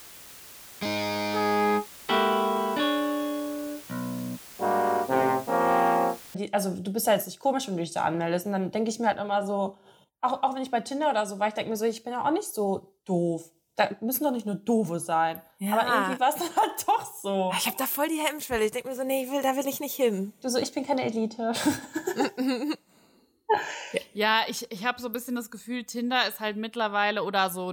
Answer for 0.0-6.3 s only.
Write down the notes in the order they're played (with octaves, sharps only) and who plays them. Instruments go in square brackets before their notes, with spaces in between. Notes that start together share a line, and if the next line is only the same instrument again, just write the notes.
[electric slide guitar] G#3 D#4
[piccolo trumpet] G#4
[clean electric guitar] G#3 A#3 E4 F#4 G4 A4
D4 G#4 C#5
B1
[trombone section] G2 G3 G#3 A#3 F#4
A1 C3
F3 A#3 C4 C#4 G4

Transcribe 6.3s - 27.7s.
die, also du bist ja jetzt nicht komisch, wenn du dich da anmeldest. Und dann denke ich mir halt immer so, auch, auch wenn ich bei Tinder oder so war, ich denke mir so, ich bin ja auch nicht so doof. Da müssen doch nicht nur doofe sein. Ja. Aber irgendwie war es dann halt doch so. Ich habe da voll die Hemmschwelle. Ich denke mir so, nee, ich will, da will ich nicht hin. Du so, ich bin keine Elite. Ja, ich, ich habe so ein bisschen das Gefühl, Tinder ist halt mittlerweile oder so